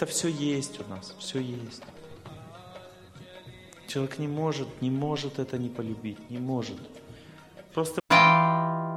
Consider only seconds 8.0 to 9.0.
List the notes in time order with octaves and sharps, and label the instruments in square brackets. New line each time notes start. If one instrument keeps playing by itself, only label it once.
[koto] E3 F4 G4 D#5 F5 G5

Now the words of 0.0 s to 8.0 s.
все есть у нас, все есть. Человек не может, не может это не полюбить, не может. Просто